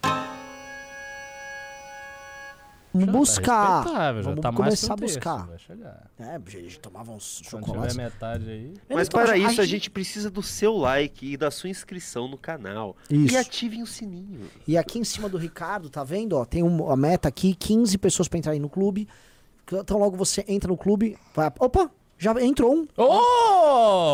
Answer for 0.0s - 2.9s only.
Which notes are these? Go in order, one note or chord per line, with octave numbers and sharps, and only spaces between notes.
C4 A4 C#5 D#5 G#5 F#6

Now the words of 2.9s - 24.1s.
Vamos chegando, buscar. respeitável, Vamos tá mais começar que um a buscar. Vai chegar. É, a gente tomava uns Quando chocolates. tiver metade aí. Mas Então, para isso a gente precisa do seu like e da sua inscrição no canal. Isso. E ativem o sininho. E aqui em cima do Ricardo, tá vendo? Ó, tem um- a meta aqui, 15 pessoas pra entrarem no clube. Então logo você entra no clube, vai. Opa! Já entrou um. Oh!